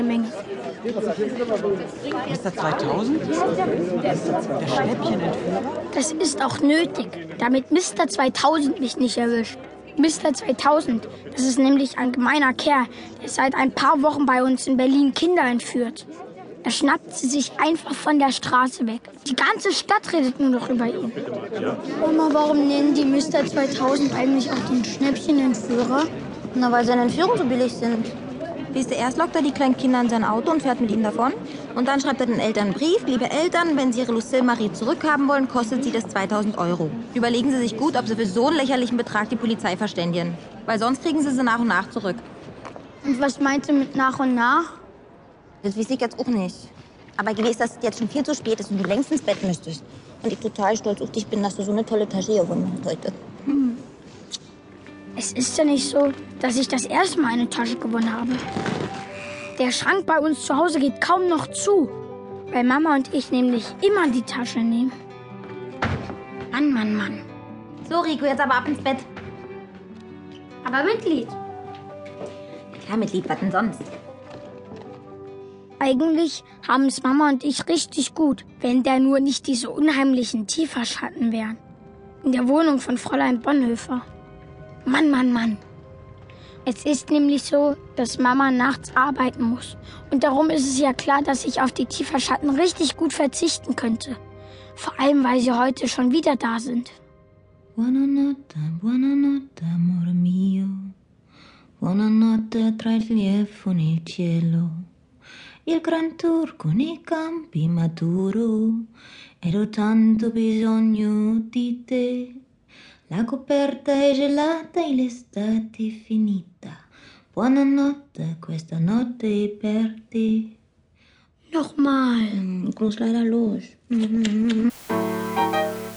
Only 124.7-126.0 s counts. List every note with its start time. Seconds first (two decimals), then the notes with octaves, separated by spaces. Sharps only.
124.90 A2 F#3 A3
125.36 A2 F#3 A3 G5 A#5
125.53 D#5 G5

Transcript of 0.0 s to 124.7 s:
Menge. Mr. 2000? Der Schnäppchenentführer? Das ist auch nötig, damit Mr. 2000 mich nicht erwischt. Mr. 2000, das ist nämlich ein gemeiner Kerl, der seit ein paar Wochen bei uns in Berlin Kinder entführt. Er schnappt sie sich einfach von der Straße weg. Die ganze Stadt redet nur noch über ihn. Mama, warum nennen die Mr. 2000 eigentlich auch den Schnäppchenentführer? Na, weil seine Entführungen so billig sind. Wisst ihr, erst lockt er die kleinen Kinder in sein Auto und fährt mit ihnen davon. Und dann schreibt er den Eltern einen Brief. Liebe Eltern, wenn Sie Ihre Lucille Marie zurückhaben wollen, kostet sie das 2000 Euro. Überlegen Sie sich gut, ob Sie für so einen lächerlichen Betrag die Polizei verständigen. Weil sonst kriegen Sie sie nach und nach zurück. Und was meint ihr mit nach und nach? Das weiß ich jetzt auch nicht. Aber gewiss, dass es jetzt schon viel zu spät ist und du längst ins Bett müsstest. Und ich total stolz auf dich bin, dass du so eine tolle Tasche gewonnen hast heute. Es ist ja nicht so, dass ich das erste Mal eine Tasche gewonnen habe. Der Schrank bei uns zu Hause geht kaum noch zu, weil Mama und ich nämlich immer die Tasche nehmen. Mann, Mann, Mann. So, Rico, jetzt aber ab ins Bett. Aber mit Lied. Klar, mit Lied, was denn sonst? Eigentlich haben es Mama und ich richtig gut, wenn da nur nicht diese unheimlichen Tieferschatten wären. In der Wohnung von Fräulein Bonhoeffer. Mann, Mann, Mann. Es ist nämlich so, dass Mama nachts arbeiten muss. Und darum ist es ja klar, dass ich auf die Tieferschatten richtig gut verzichten könnte. Vor allem, weil sie heute schon wieder da sind. Buonanotte, buonanotte, amor mio. Buonanotte tra il liefo nel cielo. Il gran turco nei campi maturo. Ed ho tanto bisogno di te. La coperta è gelata e l'estate è finita. Buonanotte, questa notte è per te. Nochmal. Muss leider los.